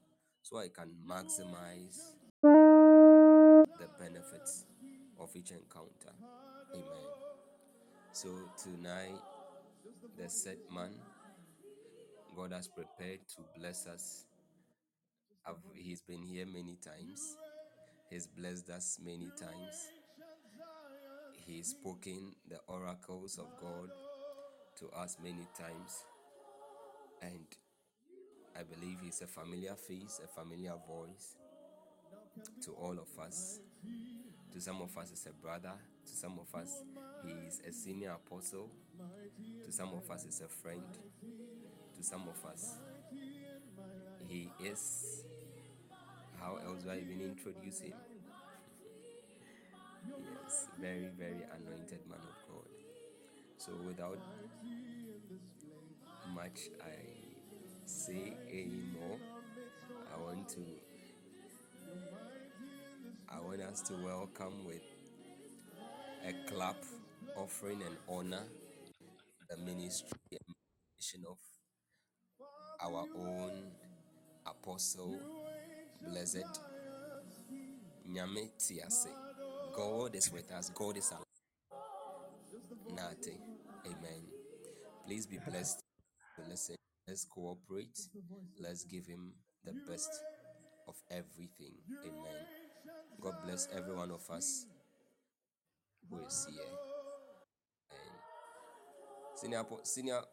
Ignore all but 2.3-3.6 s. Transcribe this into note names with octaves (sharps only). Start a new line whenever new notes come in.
D4
D#4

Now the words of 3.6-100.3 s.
the benefits of each encounter. Amen. So tonight, the set man God has prepared to bless us. I've, he's been here many times. He's blessed us many times. He's spoken the oracles of God to us many times. And I believe he's a familiar face, a familiar voice to all of us. To some of us, he's a brother. To some of us, he is a senior apostle. To some of us, he's a friend. To some of us, he is how else do I even introduce him? yes, very, very anointed man of God. So without much I say anymore, I want to I want us to welcome with a clap offering and honor the ministry and mission of our own apostle Blessed Nyame Tiase. God is with us. God is alive. Nothing. Amen. Please be blessed listen. Let's cooperate. Let's give him the best of everything. Amen. God bless every one of us who is here. And senior, senior,